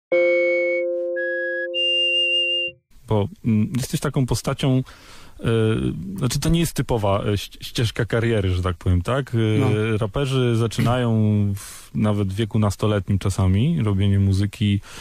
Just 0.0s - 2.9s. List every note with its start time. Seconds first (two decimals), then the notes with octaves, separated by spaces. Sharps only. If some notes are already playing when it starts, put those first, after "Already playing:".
0.12 F4 C5 C#7
1.16 G#6
1.74 F7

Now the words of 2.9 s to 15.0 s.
Bo mm, jesteś taką postacią, y, znaczy to nie jest typowa y, ś- ścieżka kariery, że tak powiem, tak? Y, No. Raperzy zaczynają w, nawet w wieku nastoletnim czasami, robienie muzyki,